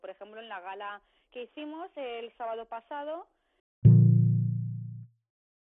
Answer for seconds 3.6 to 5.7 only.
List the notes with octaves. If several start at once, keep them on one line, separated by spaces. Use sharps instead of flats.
A#2 D3 F3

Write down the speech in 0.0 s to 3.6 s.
Por ejemplo, en la gala que hicimos el sábado pasado,